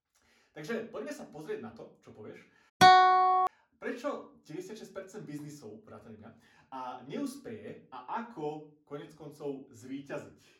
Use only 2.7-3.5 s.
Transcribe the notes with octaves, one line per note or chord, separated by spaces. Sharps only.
F#4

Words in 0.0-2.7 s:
Takže poďme sa pozrieť na to, čo povieš.